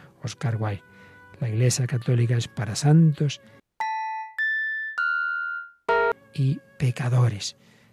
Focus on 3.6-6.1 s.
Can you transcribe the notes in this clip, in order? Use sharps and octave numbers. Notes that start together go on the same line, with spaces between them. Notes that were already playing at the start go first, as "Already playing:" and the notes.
A5 B6
A6
F6 F#6
G#4 A#4 E5 A#5 F6